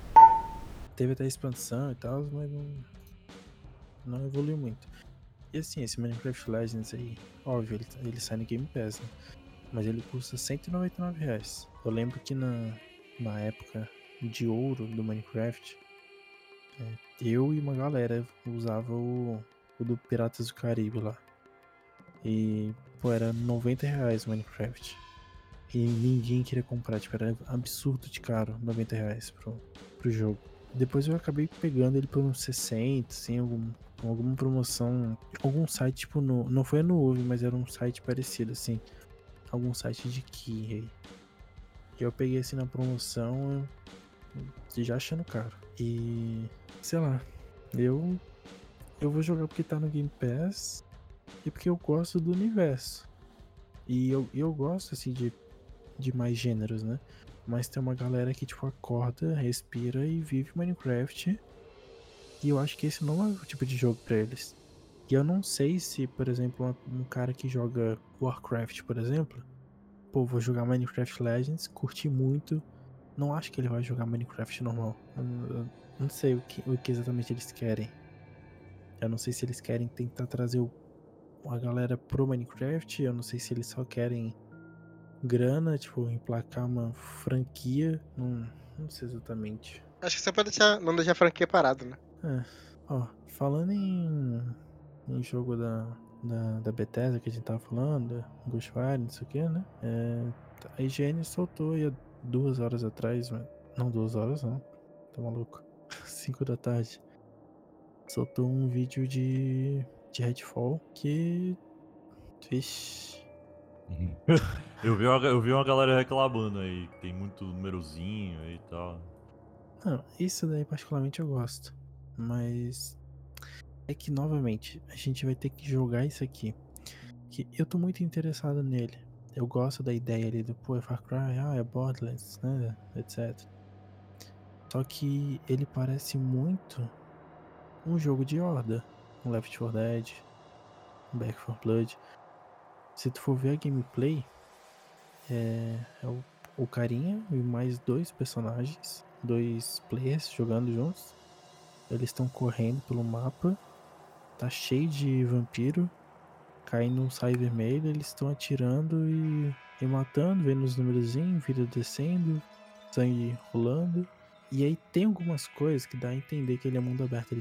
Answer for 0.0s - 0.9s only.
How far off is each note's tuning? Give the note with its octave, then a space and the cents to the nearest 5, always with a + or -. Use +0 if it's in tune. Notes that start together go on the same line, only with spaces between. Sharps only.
A5 +30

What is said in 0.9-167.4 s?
Teve até expansão e tal, mas não, não evoluiu muito. E assim, esse Minecraft Legends aí, óbvio, ele, ele sai no Game Pass, né? Mas ele custa 199 reais. Eu lembro que na, na época de ouro do Minecraft, é, eu e uma galera usava o, o do Piratas do Caribe lá. E, pô, era 90 reais o Minecraft. E ninguém queria comprar, tipo, era absurdo de caro, 90 reais pro, pro jogo. Depois eu acabei pegando ele por uns 60, assim, algum, alguma promoção. Algum site, tipo, no, não foi no Uve, mas era um site parecido, assim. Algum site de Key aí. E eu peguei assim na promoção, já achando caro. E, sei lá, eu, eu vou jogar porque tá no Game Pass e porque eu gosto do universo. E eu, eu gosto, assim, de, de mais gêneros, né? Mas tem uma galera que, tipo, acorda, respira e vive Minecraft. E eu acho que esse não é o tipo de jogo pra eles. E eu não sei se, por exemplo, um cara que joga Warcraft, por exemplo, pô, vou jogar Minecraft Legends, curti muito. Não acho que ele vai jogar Minecraft normal. Não sei o que, o que exatamente eles querem. Eu não sei se eles querem tentar trazer o, a galera pro Minecraft. Eu não sei se eles só querem grana, tipo, emplacar uma franquia. Não, não sei exatamente. Acho que você pode deixar, não deixar a franquia parado, né? Ó, falando em, em jogo da, da, da Bethesda que a gente tava falando, Ghostwire, não sei o que, né? É, a IGN soltou aí há duas horas atrás, mas- não duas horas não, tá maluco? Cinco da tarde. Soltou um vídeo de, de Redfall que. Vixe. eu, vi uma, eu vi uma galera reclamando aí, que tem muito númerozinho aí e tal. Não, isso daí particularmente eu gosto. Mas é que novamente a gente vai ter que jogar isso aqui. Que eu tô muito interessado nele. Eu gosto da ideia ali do pô, é Far Cry, ah, é Borderlands, né? Etc. Só que ele parece muito um jogo de horda. Um Left 4 Dead, um Back 4 Blood. Se tu for ver a gameplay, é, é o, o carinha e mais dois personagens dois players jogando juntos. Eles estão correndo pelo mapa. Tá cheio de vampiro. Caindo um sai vermelho. Eles estão atirando e, e matando, vendo os númerozinhos, vida descendo, sangue rolando. E aí tem algumas coisas que dá a entender que ele é mundo aberto, ele